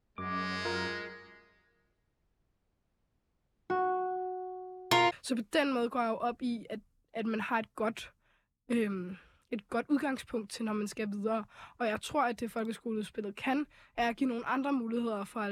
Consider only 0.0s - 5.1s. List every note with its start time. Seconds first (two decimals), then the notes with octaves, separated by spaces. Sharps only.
0.18 F#2 G#3 D6
0.65 F4 A#4
3.70 F#4
4.91 F4 A#4 A#5